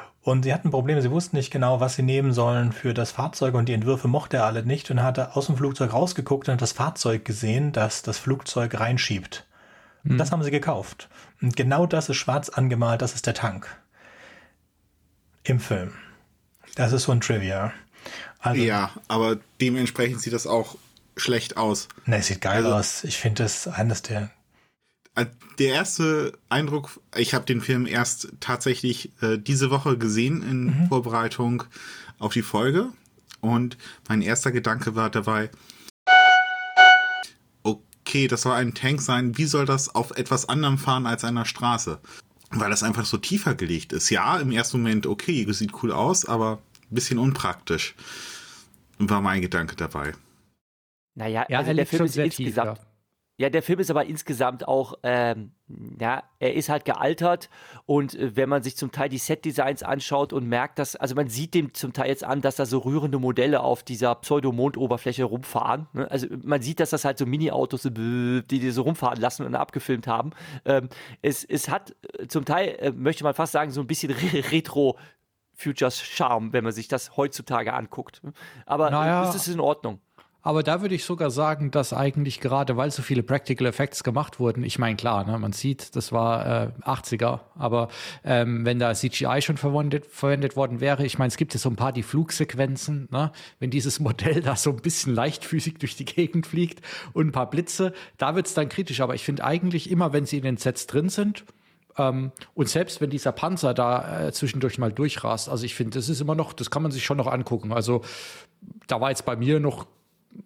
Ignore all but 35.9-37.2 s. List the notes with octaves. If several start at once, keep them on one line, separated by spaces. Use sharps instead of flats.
F#5
F#5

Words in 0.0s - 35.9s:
und sie hatten Probleme, sie wussten nicht genau, was sie nehmen sollen für das Fahrzeug und die Entwürfe mochte er alle nicht und hatte aus dem Flugzeug rausgeguckt und hat das Fahrzeug gesehen, das das Flugzeug reinschiebt. Und mhm. das haben sie gekauft. Und genau das ist schwarz angemalt, das ist der Tank. Im Film. Das ist so ein Trivia. Also, ja, aber dementsprechend sieht das auch schlecht aus. Ne, es sieht geil also, aus. Ich finde das eines der. Äh, der erste Eindruck, ich habe den Film erst tatsächlich äh, diese Woche gesehen in mhm. Vorbereitung auf die Folge. Und mein erster Gedanke war dabei,